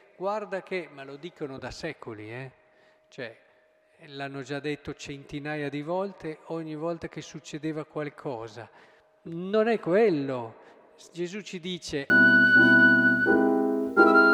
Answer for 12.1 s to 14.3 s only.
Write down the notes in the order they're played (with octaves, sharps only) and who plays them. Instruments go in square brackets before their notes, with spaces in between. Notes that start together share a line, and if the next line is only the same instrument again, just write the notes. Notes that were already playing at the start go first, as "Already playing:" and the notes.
Already playing: [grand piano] B2 G3 C4 E4 [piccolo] F#6
[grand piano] B2 G3 C4 E4
G#3 C4 E4 G4 A#4
[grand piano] G#3 C4 E4 G4 A#4 [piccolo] F6
[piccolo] E6
F6